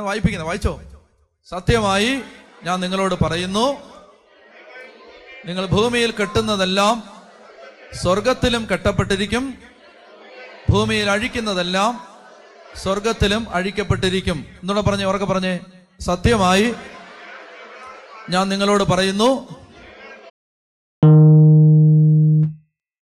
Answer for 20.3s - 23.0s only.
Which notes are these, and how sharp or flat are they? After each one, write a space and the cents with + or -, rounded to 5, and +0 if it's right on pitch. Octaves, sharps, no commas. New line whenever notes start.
D#3 -15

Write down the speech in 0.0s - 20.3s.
വായിപ്പിക്കുന്നത് വായിച്ചോ? സത്യമായി ഞാൻ നിങ്ങളോട് പറയുന്നു നിങ്ങൾ ഭൂമിയിൽ കെട്ടുന്നതെല്ലാം സ്വർഗത്തിലും കെട്ടപ്പെട്ടിരിക്കും. ഭൂമിയിൽ അഴിക്കുന്നതെല്ലാം സ്വർഗത്തിലും അഴിക്കപ്പെട്ടിരിക്കും. എന്നൂടെ പറഞ്ഞേ ഉറക്കെ പറഞ്ഞേ. സത്യമായി ഞാൻ നിങ്ങളോട് പറയുന്നു